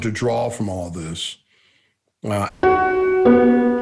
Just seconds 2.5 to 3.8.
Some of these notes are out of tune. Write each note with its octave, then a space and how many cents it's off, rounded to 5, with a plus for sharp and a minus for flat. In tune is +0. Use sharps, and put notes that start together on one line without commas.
F#4 +15
B3 -20